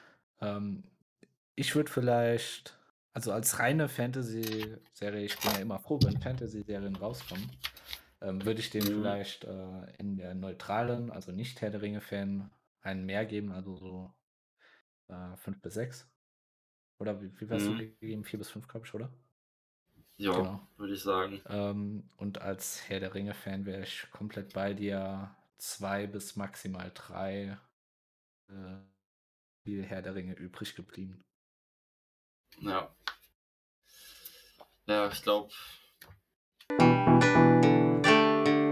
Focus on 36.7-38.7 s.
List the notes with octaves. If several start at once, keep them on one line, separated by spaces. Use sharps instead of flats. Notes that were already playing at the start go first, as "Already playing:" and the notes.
Already playing: D4 B4
B2 E3 G3
B2 E3
D4 B4
B2 E3
D3
A3 D4 G4 D5
D3